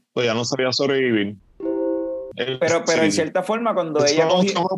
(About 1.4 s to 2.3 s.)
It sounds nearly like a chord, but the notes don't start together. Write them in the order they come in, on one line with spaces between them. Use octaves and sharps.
G4 E4 C5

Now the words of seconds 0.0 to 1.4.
Pues ya no sabía sobrevivir.